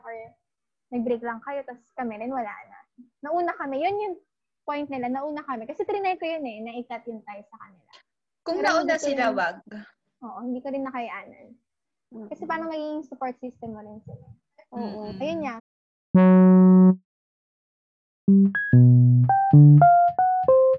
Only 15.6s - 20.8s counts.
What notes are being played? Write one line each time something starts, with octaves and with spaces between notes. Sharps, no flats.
F#3
G3
G#6
B2
G5
D3
F5
F#5
C5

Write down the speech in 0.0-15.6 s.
or nag-break lang kayo, tapos kami rin wala na. Nauna kami, yun yung point nila, nauna kami. Kasi trinay ko yun eh, na ikat yung tie sa kanila. kung Pero nauna sila, yun- wag. Oo, hindi ko rin nakayanan. Kasi parang magiging support system mo rin sila. Oo. Mm-mm. Ayun nga,